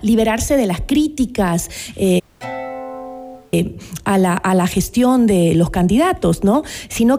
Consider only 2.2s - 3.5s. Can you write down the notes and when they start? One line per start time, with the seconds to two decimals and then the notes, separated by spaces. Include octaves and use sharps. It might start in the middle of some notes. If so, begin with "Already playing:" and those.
2.41 C4 A4 E5 F#5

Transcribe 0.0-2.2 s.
liberarse de las críticas